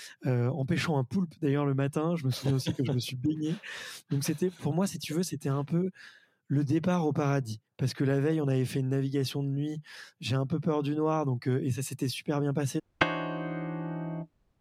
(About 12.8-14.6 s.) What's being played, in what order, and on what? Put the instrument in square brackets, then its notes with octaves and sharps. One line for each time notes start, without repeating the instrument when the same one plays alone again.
[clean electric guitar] E3 D4 D#4 F#4 C5 C#5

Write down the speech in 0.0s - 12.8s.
euh, un poulpe d'ailleurs le matin. Je me souviens aussi que je me suis baigné. Donc c'était pour moi, si tu veux, c'était un peu le départ au paradis. Parce que la veille on avait fait une navigation de nuit. J'ai un peu peur du noir donc euh, et ça s'était super bien passé.